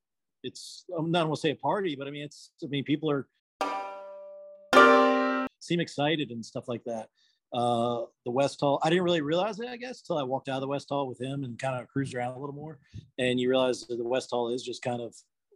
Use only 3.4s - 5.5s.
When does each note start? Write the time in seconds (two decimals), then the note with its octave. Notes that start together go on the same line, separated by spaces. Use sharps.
3.61 G3
4.73 C4 F4 G4 A#4 D5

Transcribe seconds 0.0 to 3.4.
it's I'm not gonna say a party, but I mean it's I mean people are